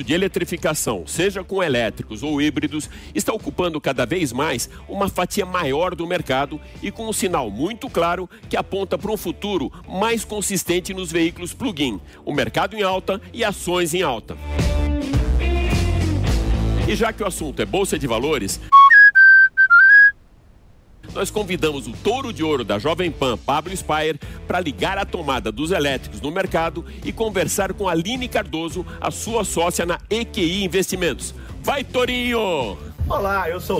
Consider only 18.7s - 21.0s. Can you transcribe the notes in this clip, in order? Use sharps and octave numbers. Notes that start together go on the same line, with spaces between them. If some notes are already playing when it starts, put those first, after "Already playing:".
C#6
A#6
G#6
G6
G6
F6
G6
G#6